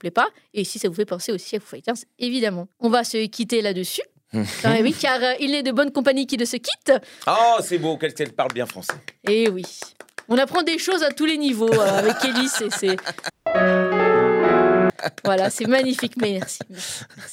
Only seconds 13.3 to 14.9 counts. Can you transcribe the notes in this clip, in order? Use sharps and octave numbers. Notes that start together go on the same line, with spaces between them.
E5
F#3 C#5 D#5
F#3
G#4
G4 A4
B2
F4
E2 E4 F#4
F#3